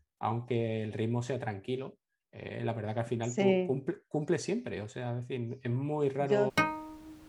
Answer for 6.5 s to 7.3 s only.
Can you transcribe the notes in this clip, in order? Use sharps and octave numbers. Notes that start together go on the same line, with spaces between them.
D#4